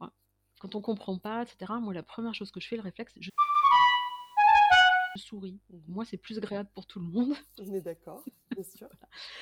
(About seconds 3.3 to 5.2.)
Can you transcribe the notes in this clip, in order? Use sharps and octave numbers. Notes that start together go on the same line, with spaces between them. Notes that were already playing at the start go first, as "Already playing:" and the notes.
D6
D6
C#6
B5
G#5
A5
G#5
F#5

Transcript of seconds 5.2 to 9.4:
souris. Mhm. Moi, c'est plus agréable pour tout le monde. On est d'accord, bien sûr.